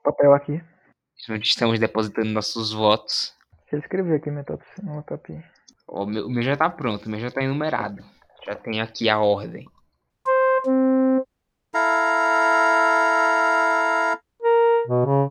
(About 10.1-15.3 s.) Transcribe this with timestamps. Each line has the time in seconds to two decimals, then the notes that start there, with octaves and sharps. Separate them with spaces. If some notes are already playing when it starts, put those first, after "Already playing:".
10.26 C5
10.65 C4
11.74 E4 A4 F5 A#5
14.42 A#4
14.87 B2
15.06 C#3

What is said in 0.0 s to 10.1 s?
papel aqui. onde estamos depositando nossos votos. Deixa eu escrever aqui meu top, meu top. Ó, O meu, o meu já tá pronto, o meu já tá enumerado. Já tenho aqui a ordem.